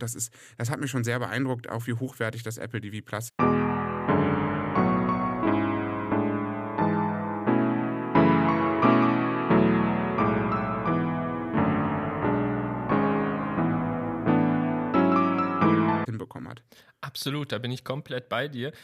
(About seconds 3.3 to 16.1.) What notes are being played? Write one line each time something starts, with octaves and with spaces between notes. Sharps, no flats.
E2 B2 G#3 D6
G#1 F#2 D3 G#3
B1 A2 F#3 B3 C#6
C#6
G#2 G#3 C#4 E4
A2 G#3 D4
G#2 E3 G#3 A5
B2 A3 C#4 E4
F#2 C#3 E3 A3 E4 B5
C#6
B2 A3 C#4 E4 D6
C#6
D6
E2 B2 F#3 A3 E4
B1 A2 G#3 D6
E6
G#2 E3 B3 D6
G#1 F#2 D3 A3
B1 B2 G#3 D4
G#1 G#2 G#3 C#4 C#6
A1 G#2 E3 B3
A2 E3 B3 D4
G#2 F#3 C#4 E4 E6
E6
D6
E6
G#2 E3 A3 E4 D6
A5